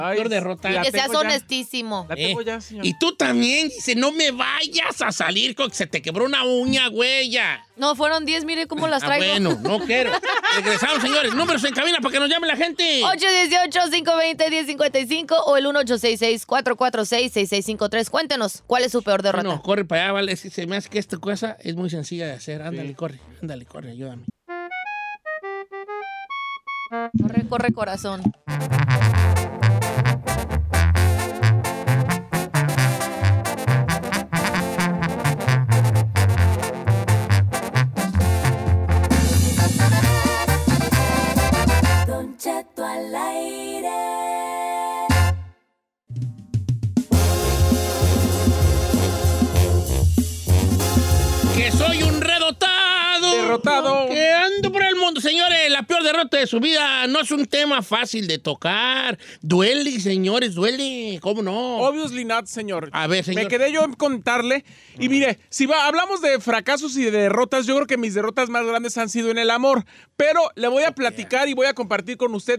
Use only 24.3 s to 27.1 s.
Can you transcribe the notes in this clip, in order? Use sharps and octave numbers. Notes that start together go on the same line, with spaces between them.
F4
F#5
G#5
D#5
G4
G4
G#4
G5
C#6
C#6
A#3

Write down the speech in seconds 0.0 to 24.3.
peor derrota. Que seas tengo honestísimo. La tengo Eh, ya, señor. Y tú también, dice, no me vayas a salir con que se te quebró una uña, güey. No, fueron 10, mire cómo las Ah, traigo. bueno, no quiero. Regresamos, señores. Números en cabina para que nos llame la gente. 818-520-1055 o el 1866-446-6653. Cuéntenos, ¿cuál es su peor derrota? No, corre para allá, vale. Se me hace que esta cosa es muy sencilla de hacer. Ándale, corre. Ándale, corre, ayúdame.